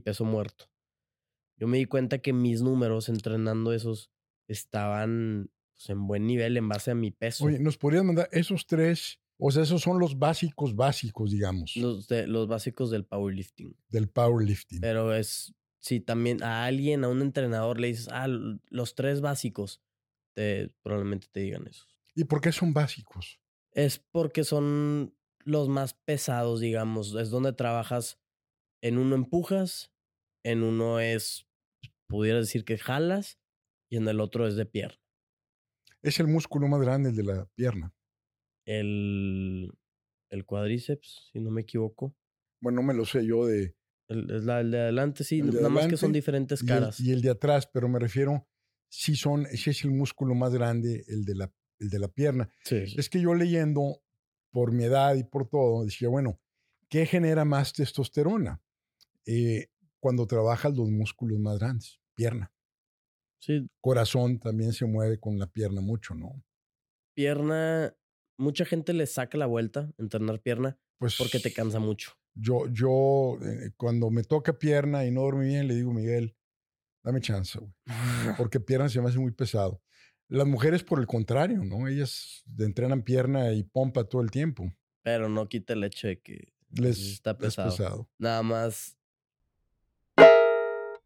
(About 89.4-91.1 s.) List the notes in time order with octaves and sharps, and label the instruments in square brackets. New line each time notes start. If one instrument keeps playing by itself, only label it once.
[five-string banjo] G#4 A#4 E5